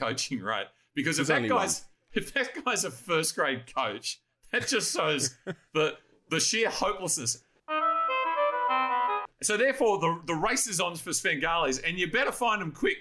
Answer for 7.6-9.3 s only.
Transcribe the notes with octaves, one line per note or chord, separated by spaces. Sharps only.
D#4
E5
E5
C5
E4
D5
B4
C4
B3
G#4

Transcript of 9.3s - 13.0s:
So therefore, the the race is on for Svengalis, and you better find them quick